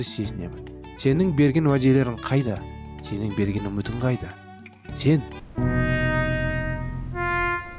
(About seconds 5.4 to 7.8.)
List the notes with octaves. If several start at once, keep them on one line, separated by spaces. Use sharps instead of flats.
F1 B2 D#4
F4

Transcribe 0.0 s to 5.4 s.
сезінемін. Сенің берген уәделерің қайда? Сенің берген үмітің қайда? Сен